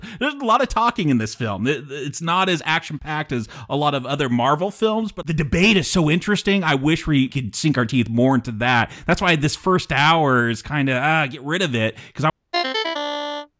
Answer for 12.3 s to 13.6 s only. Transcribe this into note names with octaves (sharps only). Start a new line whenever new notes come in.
F4
C4
A4
E4
D4